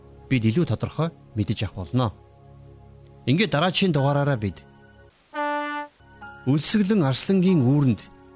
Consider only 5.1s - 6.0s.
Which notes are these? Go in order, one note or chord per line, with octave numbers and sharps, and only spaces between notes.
D4